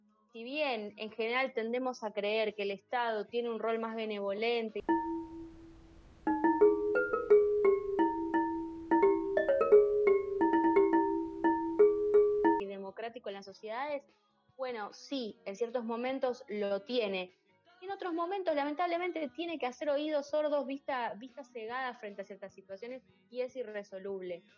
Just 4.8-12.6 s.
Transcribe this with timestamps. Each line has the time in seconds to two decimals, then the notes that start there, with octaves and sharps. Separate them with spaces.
4.89 E4
6.27 D#4
6.44 E4
6.61 G#4
6.95 B4
7.13 A#4
7.30 G#4
7.65 G4
7.99 E4
8.34 E4
8.91 E4
9.02 G4
9.37 D#5
9.49 C#5
9.61 A#4
9.72 G#4
10.07 G4
10.41 E4
10.53 E4
10.64 E4
10.76 G4
10.93 E4
11.44 E4
11.79 G#4
12.14 G#4
12.45 E4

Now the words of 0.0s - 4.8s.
si bien en general tendemos a creer que el Estado tiene un rol más benevolente